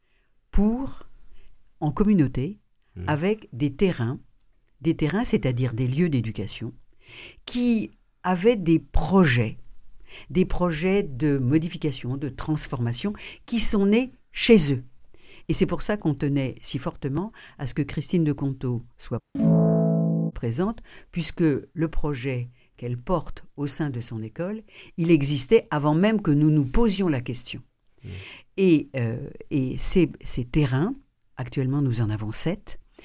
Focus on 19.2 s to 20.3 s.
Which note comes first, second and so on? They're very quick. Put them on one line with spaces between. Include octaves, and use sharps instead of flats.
C#4 A3 E3 C4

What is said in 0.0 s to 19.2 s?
pour, en communauté, Mmh. avec des terrains, des terrains, c'est-à-dire des lieux d'éducation, qui avaient des projets, des projets de modification, de transformation, qui sont nés chez eux. Et c'est pour ça qu'on tenait si fortement à ce que Christine de Conto soit